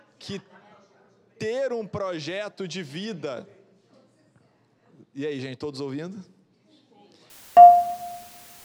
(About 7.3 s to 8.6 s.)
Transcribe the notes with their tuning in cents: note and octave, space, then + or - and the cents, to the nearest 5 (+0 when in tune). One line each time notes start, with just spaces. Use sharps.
F5 +10